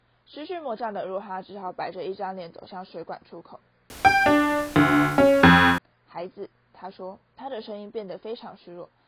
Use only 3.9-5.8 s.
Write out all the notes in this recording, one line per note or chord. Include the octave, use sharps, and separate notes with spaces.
G5
D4
D2
C#4
F2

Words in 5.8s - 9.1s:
孩子，他说，他的声音变得非常虚弱。